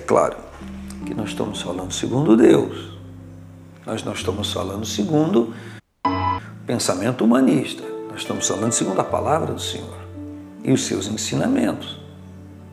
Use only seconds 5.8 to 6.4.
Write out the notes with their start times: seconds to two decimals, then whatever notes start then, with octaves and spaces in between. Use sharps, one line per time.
6.05 F#2 B5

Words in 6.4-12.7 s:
pensamento humanista, nós estamos falando segundo a palavra do Senhor e os seus ensinamentos.